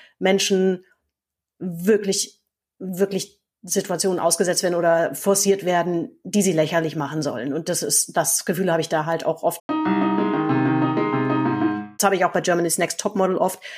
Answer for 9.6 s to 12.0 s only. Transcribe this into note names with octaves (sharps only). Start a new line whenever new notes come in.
D#4
C2
D#4
G#3
D#3
C3
D#3
D#4
G#3
C3
D#4
G#2
G#2